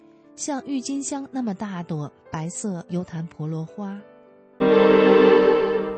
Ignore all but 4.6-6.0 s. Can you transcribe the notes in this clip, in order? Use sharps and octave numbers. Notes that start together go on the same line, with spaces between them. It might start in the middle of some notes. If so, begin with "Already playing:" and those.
Already playing: D#3 G3 C4
A4